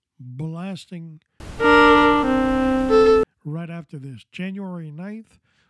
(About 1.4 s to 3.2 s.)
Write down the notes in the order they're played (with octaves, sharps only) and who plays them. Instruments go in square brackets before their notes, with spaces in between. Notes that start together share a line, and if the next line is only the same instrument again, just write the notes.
[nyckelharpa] D4 [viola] A#4
[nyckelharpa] C4
[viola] A4